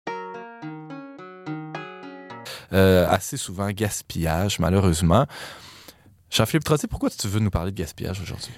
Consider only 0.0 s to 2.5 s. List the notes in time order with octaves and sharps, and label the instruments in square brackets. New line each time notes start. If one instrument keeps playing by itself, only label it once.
[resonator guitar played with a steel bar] F#3 [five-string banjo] A#4
[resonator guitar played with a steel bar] A#3
D#3
C#4
F#3
D#3
[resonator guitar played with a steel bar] F#3 [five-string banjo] G#4
[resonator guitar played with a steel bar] C#4
A#2